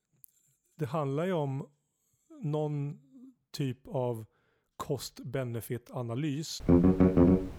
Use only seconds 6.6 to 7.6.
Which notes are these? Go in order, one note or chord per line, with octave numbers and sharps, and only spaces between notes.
F2
F#2
F#2
F2
F#2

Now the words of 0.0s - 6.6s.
det handlar ju om någon typ av cost-benefit-analys.